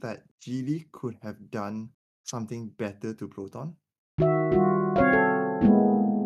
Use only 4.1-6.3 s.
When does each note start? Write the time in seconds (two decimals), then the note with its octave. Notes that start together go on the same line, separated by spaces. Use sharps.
4.18 D#3 F#4 E5
4.52 G3 F4 F#4
4.96 C4 C#5 F5
5.13 A4
5.61 G#3 A#3 B3 E4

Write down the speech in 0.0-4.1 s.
that Geely could have done something better to Proton.